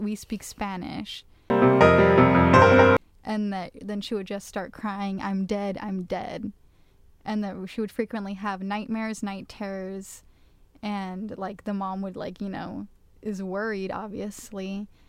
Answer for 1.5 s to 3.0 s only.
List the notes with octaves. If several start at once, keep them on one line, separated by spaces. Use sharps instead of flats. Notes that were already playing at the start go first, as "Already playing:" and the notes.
Already playing: C3 G3 A#3 C5
C3
F2 A#4 D#5
G3
C3
F2
G2 C5
A#4
C4
A#4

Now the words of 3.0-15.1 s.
And that then she would just start crying, I'm dead, I'm dead. And that she would frequently have nightmares, night terrors. And like the mom would, like, you know, is worried, obviously.